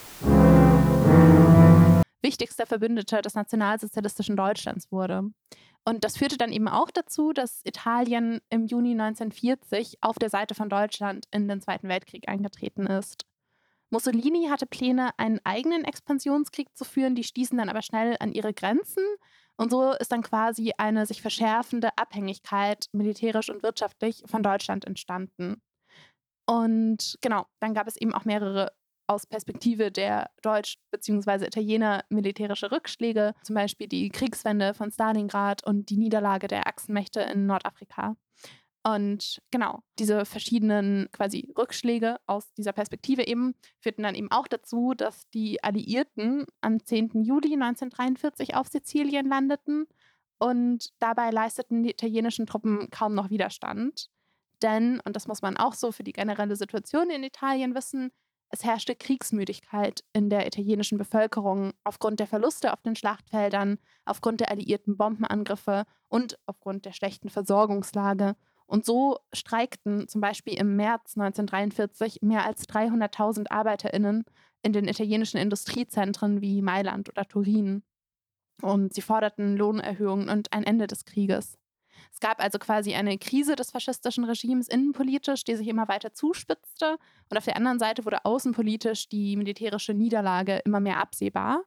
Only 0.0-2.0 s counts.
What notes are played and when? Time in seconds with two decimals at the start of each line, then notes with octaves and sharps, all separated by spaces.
0.24 C#2 C#3 E3 C4
1.03 F#1 F2 D#3 E3
1.48 G1 E3 F3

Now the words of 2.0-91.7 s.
wichtigster Verbündeter des nationalsozialistischen Deutschlands wurde. Und das führte dann eben auch dazu, dass Italien im Juni 1940 auf der Seite von Deutschland in den Zweiten Weltkrieg eingetreten ist. Mussolini hatte Pläne, einen eigenen Expansionskrieg zu führen, die stießen dann aber schnell an ihre Grenzen und so ist dann quasi eine sich verschärfende Abhängigkeit militärisch und wirtschaftlich von Deutschland entstanden. Und genau, dann gab es eben auch mehrere aus Perspektive der Deutsch- bzw. Italiener militärische Rückschläge, zum Beispiel die Kriegswende von Stalingrad und die Niederlage der Achsenmächte in Nordafrika. Und genau, diese verschiedenen quasi Rückschläge aus dieser Perspektive eben führten dann eben auch dazu, dass die Alliierten am 10. Juli 1943 auf Sizilien landeten und dabei leisteten die italienischen Truppen kaum noch Widerstand. Denn, und das muss man auch so für die generelle Situation in Italien wissen, es herrschte Kriegsmüdigkeit in der italienischen Bevölkerung aufgrund der Verluste auf den Schlachtfeldern, aufgrund der alliierten Bombenangriffe und aufgrund der schlechten Versorgungslage und so streikten zum Beispiel im März 1943 mehr als 300.000 ArbeiterInnen in den italienischen Industriezentren wie Mailand oder Turin. Und sie forderten Lohnerhöhungen und ein Ende des Krieges. Es gab also quasi eine Krise des faschistischen Regimes innenpolitisch, die sich immer weiter zuspitzte. Und auf der anderen Seite wurde außenpolitisch die militärische Niederlage immer mehr absehbar.